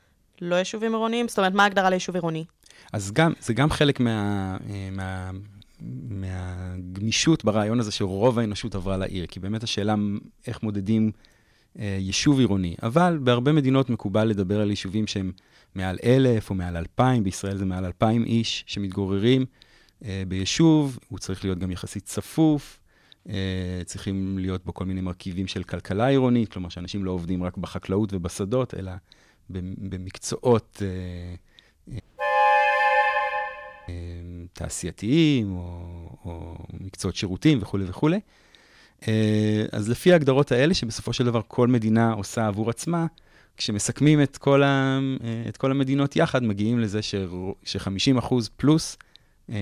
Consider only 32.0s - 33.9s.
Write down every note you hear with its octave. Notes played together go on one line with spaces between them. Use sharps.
C5 D5 G#5 C6